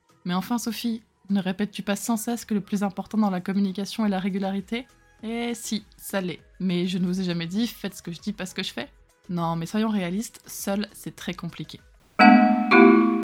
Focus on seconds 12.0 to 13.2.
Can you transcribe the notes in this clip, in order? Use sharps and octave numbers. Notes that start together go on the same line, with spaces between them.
G#3 A3 B3 D4 F#5
A3 B3 E4 F4 G4